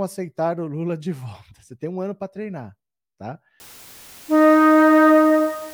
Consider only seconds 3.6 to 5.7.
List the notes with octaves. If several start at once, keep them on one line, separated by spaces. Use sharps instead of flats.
D#4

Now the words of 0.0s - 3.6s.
aceitar o Lula de volta. Você tem um ano para treinar, tá?